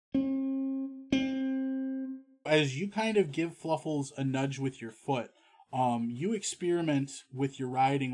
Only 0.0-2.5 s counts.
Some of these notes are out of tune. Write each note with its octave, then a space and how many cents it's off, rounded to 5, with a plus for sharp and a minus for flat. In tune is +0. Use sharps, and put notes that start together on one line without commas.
C4 +45
C4 +20